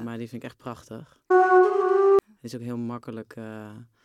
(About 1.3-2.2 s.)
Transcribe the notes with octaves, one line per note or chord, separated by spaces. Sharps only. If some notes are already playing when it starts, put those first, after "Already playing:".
Already playing: F#4
G#4
G4
F#4
G4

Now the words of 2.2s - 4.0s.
Het is ook heel makkelijk eh,